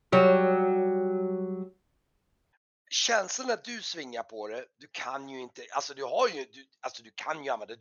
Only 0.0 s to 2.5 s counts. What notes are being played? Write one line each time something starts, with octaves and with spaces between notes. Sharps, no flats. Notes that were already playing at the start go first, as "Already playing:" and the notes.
F#3 G3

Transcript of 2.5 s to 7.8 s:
Känslan när du svingar på det, du kan ju inte, alltså du har ju, du, alltså du kan ju använda det.